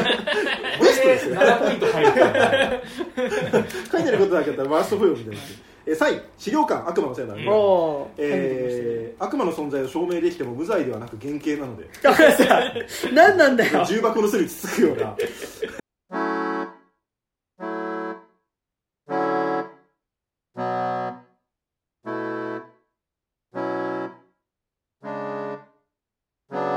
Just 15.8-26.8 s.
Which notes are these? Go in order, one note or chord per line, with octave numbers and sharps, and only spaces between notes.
F#3 A3 C#4 E4
F#3 A3 E4
D3 F#3 C#4 E4
B2 F#3 B3
B2 A3 E4
B2 F#3 C#4 E4
C#3 G#3 D4
C#3 F#3 B3 D4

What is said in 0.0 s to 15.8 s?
ベストですよ7ポイント入る。書いてあることだけだったらワースト4みたいな えー3位資料館悪魔のせいなので。えー悪魔の存在を証明できても無罪ではなく原型なので。何なんだよ。重箱の巣につつくような、